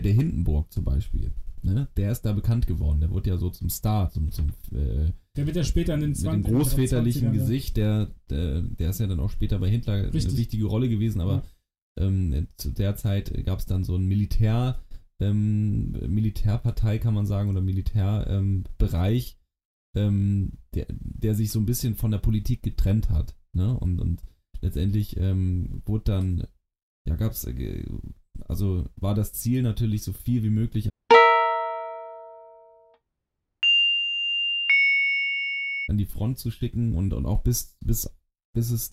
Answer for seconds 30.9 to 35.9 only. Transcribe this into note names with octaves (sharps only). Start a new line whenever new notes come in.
A#4 E5
F7
C#7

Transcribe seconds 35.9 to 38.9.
an die Front zu schicken und, und auch bis, bis bis es